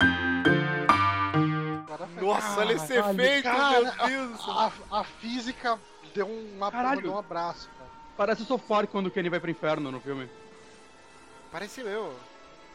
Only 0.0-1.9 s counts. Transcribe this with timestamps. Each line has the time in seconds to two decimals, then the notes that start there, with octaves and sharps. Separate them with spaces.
0.01 F2 G6
0.45 D3 F3 G6
0.89 G2 D6
1.34 D#3